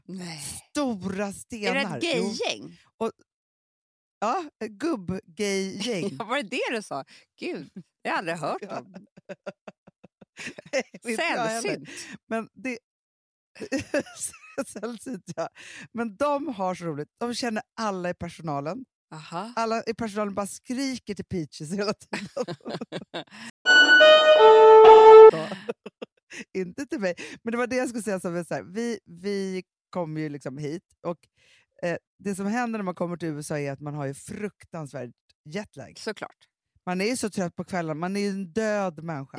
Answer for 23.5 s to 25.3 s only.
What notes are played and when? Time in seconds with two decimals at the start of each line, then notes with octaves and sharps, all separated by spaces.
23.66 F#6
24.01 D#5
24.38 A4
24.84 A4